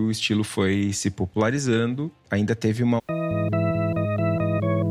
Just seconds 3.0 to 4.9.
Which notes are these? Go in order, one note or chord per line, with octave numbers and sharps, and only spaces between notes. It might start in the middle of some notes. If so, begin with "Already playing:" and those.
E3 D#5
G#2
E3 E5
G#2
G#2 D#5
E3 E5
G#2 D#5
E3 C#5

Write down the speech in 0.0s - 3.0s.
o estilo foi se popularizando, ainda teve uma